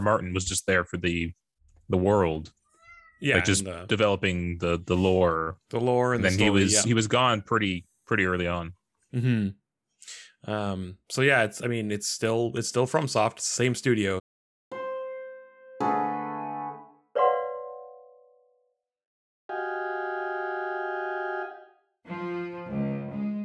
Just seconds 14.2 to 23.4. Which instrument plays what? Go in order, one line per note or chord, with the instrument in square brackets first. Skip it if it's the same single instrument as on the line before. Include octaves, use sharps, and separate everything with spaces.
[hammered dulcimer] C5
D3 A3 G#4 B4
[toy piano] B4 C#5 D5 F5 F#5 C6
[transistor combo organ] F#4 G4 D#5 F5 G5 G#5
[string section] F3
C#2
G#3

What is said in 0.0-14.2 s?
Martin was just there for the the world, Yeah, like just and the, developing the the lore. the lore and, And the then he was yeah. he was gone pretty pretty early on. Hmm. Um. So yeah, it's. I mean, it's still it's still FromSoft, same studio.